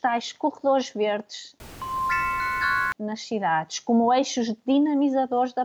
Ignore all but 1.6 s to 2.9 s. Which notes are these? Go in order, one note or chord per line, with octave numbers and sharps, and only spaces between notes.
C6
F6 A6 B6 C#7 E7
F#6 C#7
C#6 F6 F#6 G#6 A6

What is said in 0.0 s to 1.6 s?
tais corredores verdes